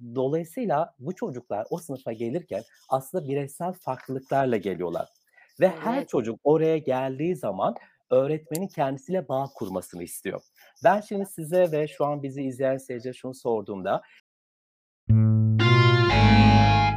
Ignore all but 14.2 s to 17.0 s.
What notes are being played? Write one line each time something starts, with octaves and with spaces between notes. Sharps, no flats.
A2
B2 F4
G#1 A3 F5 G#5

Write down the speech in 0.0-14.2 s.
Dolayısıyla bu çocuklar o sınıfa gelirken aslında bireysel farklılıklarla geliyorlar. Ve evet. her çocuk oraya geldiği zaman öğretmenin kendisiyle bağ kurmasını istiyor. Ben şimdi size ve şu an bizi izleyen seyirciye şunu sorduğumda